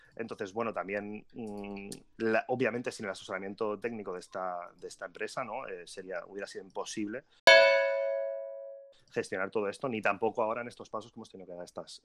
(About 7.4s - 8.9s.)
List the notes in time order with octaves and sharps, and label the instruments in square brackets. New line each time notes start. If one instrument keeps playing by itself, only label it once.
[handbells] C#5 E5 B5 G#6 C#7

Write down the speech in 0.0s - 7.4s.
Entonces, bueno, también, mm, obviamente, sin el asesoramiento técnico de esta, de esta empresa, ¿no? Eh, sería, hubiera sido imposible